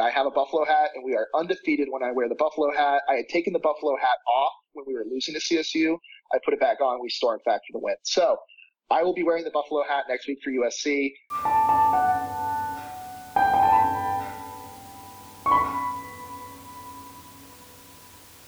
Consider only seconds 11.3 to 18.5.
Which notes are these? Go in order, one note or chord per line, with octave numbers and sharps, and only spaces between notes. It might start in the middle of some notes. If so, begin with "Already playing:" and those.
Already playing: D6
A5
A5
F#5
G5
G5
A5
B5
C#6
B5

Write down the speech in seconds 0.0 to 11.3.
I have a buffalo hat, and we are undefeated when I wear the buffalo hat. I had taken the buffalo hat off when we were losing to CSU. I put it back on. We stormed back for the win. So I will be wearing the buffalo hat next week for USC.